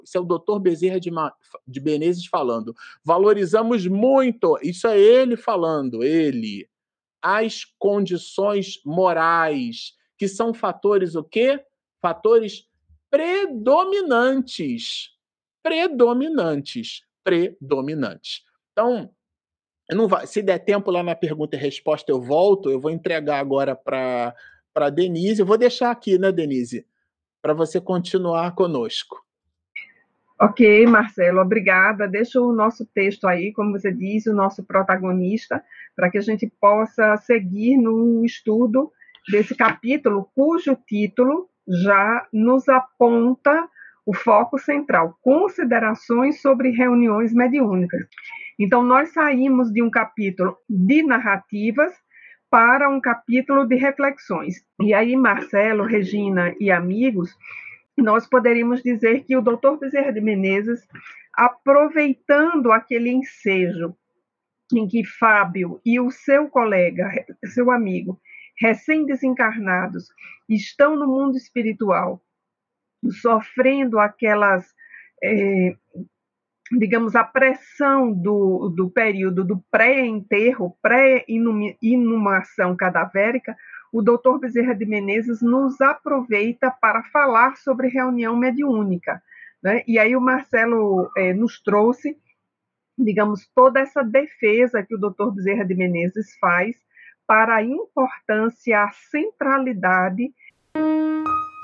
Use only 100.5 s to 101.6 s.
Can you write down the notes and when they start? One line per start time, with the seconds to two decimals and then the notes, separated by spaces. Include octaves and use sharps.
100.75 D#4
101.26 D#6